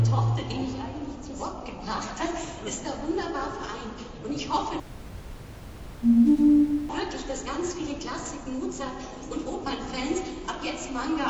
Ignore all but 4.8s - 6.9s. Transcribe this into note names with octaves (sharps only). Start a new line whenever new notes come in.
A#3
A#3
D4
D4